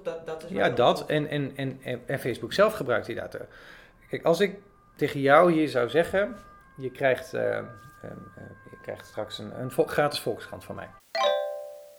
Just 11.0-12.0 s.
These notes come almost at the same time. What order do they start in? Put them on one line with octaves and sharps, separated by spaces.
E5 G5 C6 D5 C5